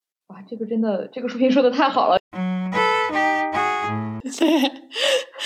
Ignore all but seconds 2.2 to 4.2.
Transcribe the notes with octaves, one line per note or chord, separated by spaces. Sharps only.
F#3
A4 B4
D#4 G4
F#4 G#4
A2